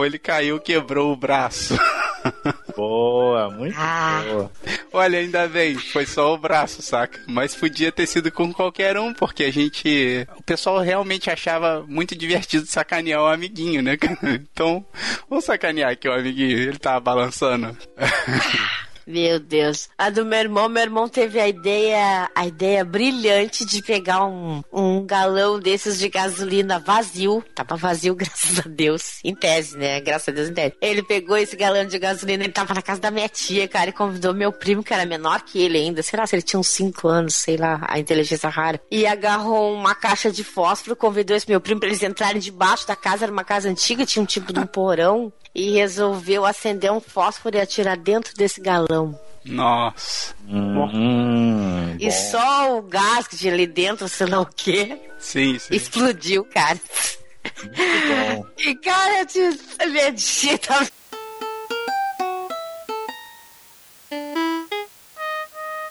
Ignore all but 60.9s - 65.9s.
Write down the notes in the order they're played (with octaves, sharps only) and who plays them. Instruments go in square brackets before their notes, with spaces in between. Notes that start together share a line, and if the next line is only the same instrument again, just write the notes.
[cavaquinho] A4
A4
A#4
G5
F#4
E5
A4
A#5
[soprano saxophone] D4
E4
G#4
[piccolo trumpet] D#5
D#5